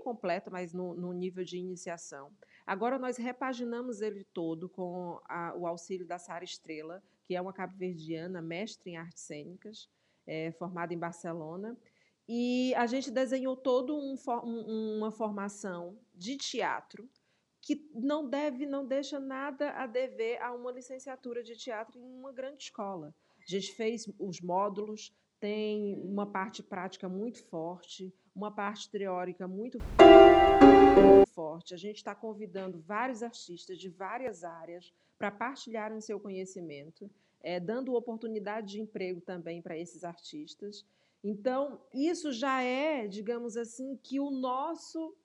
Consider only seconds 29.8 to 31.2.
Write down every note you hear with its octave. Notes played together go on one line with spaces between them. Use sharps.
E4 F4 G4 E5 F5
C#4 G4 G#4
G3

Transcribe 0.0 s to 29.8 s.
completo, mas no, no nível de iniciação. Agora nós repaginamos ele todo com a, o auxílio da Sara Estrela, que é uma cabo-verdiana, mestre em artes cênicas, é, formada em Barcelona. E a gente desenhou toda um, uma formação de teatro, que não deve, não deixa nada a dever a uma licenciatura de teatro em uma grande escola. A gente fez os módulos, tem uma parte prática muito forte, uma parte teórica muito